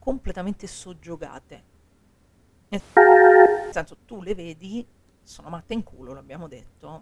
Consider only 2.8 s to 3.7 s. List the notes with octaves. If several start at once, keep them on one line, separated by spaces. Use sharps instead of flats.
F#4 G#4 F5 G5 A5 A#5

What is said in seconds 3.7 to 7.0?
senso, tu le vedi, sono matte in culo, l'abbiamo detto,